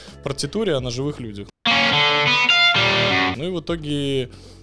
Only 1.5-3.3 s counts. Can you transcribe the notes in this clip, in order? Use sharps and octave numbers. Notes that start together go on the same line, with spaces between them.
A#3 C#4
D3
B3
F5
A#2 G3
F#2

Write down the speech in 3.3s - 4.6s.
Ну и в итоге